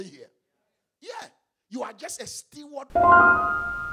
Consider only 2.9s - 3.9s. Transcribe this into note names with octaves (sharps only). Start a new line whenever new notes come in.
F5
C6
F6
D#6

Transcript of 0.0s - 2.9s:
here? Yeah. You are just a steward